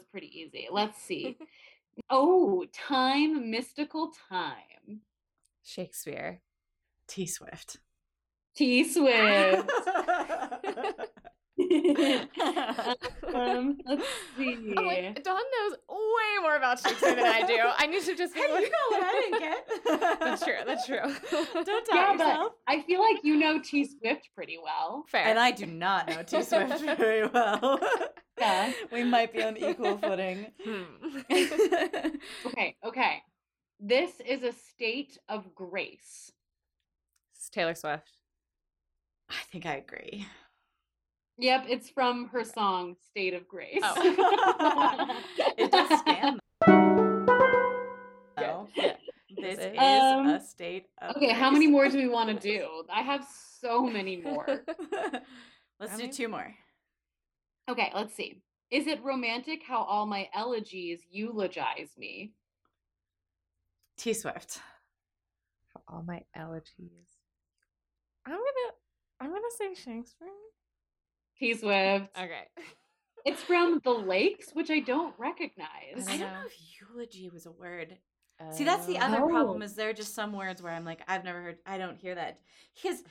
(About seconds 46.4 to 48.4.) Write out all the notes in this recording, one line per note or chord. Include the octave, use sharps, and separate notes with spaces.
E5
G3 D#4 F#4 F#5
A4
B4
C5
B4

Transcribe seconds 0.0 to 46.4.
pretty easy. Let's see. Oh, time, mystical time. Shakespeare. T Swift. T Swift. um, let's see. I'm like, Dawn knows way more about Shakespeare than I do. I need to just be Hey, like, you know what I didn't get. That's true. That's true. Don't Yeah, doubt but- I feel like you know T Swift pretty well. Fair. And I do not know T Swift very well. discuss. we might be on equal footing. Hmm. Okay, okay. This is a state of grace. It's Taylor Swift. I think I agree. Yep, it's from her song "State of Grace." Oh. it does stand